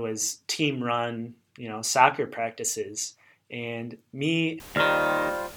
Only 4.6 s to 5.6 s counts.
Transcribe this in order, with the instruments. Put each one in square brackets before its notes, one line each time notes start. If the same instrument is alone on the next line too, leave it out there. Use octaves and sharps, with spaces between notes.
[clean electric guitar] D#2 D#3 [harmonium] G3 F4 C5 [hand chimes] D5 F6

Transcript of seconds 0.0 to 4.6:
was team run, you know, soccer practices. And me